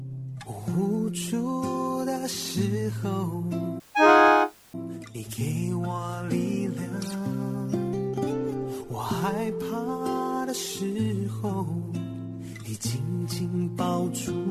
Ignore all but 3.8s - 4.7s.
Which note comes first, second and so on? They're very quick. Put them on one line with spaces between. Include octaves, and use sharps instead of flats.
G#5 D#4 G#4 F4 F#5